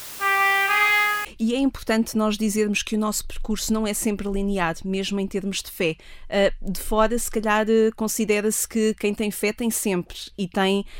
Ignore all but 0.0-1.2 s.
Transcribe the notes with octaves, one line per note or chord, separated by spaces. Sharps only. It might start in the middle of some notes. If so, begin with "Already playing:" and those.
G4
G#4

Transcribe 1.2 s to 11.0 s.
E é importante nós dizermos que o nosso percurso não é sempre linear, mesmo em termos de fé. Uh, de fora, se calhar, uh, considera-se que quem tem fé tem sempre e tem